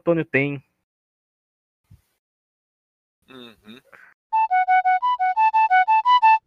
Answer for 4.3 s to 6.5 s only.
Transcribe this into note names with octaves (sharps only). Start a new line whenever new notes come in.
A5
F#5
F#5
F#5
B5
F#5
A5
A5
F#5
A5
B5
A5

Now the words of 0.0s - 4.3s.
Antônio tem. Uhum.